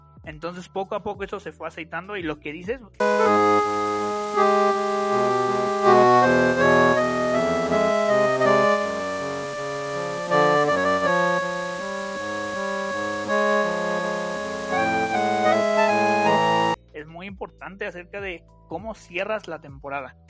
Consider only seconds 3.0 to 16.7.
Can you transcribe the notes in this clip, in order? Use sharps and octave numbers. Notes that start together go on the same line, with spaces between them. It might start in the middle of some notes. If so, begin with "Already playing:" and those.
Already playing: G#3 B4
A4
G#2 G#4
G#2
G#3
G#3 G4
G#3
B2
G#3
B2 F#4
E2 C5
B2 C#5
E2 D#5
F2 E5
G#3 E5
C3 D#5
D#5
G#3 D5
F#2
C#3
C#3
F3
D3 D5
F#2 D5
C#5
D5
F3 C#5
F3
G3
G#2
G3
G#2
G#3 C#5
F3
G#3
F2
F#5
A2 G5
G#3 F#5
D#5
G#3 E5
A5
A2 G#5
E3 A#5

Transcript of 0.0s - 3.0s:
Entonces poco a poco eso se fue aceitando y lo que dices